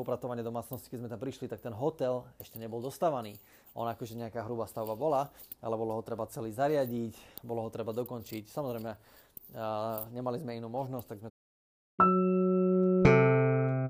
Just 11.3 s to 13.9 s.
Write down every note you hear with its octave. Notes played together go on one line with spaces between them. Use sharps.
F#3 E6
C3 A4